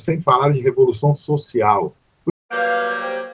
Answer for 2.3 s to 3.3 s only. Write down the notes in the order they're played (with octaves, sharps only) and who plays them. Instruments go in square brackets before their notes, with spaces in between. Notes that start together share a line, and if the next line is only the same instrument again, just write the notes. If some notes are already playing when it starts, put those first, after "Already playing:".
[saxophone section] F#3 G3 A#3 [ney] B4 [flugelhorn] F5 [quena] G6
[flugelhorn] G4 [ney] C5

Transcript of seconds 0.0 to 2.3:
sempre falaram de revolução social. Por